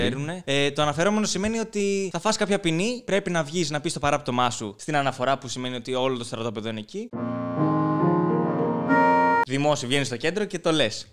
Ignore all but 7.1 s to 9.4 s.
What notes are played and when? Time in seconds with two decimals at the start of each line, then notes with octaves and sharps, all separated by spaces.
7.13 F2 A#2
7.57 D#3 G#3
8.00 C#3 F3
8.29 A#3
8.44 F2
8.59 A#3
8.88 C#4 A#4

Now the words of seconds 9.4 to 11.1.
Δημόσιο βγαίνει στο κέντρο και το λες.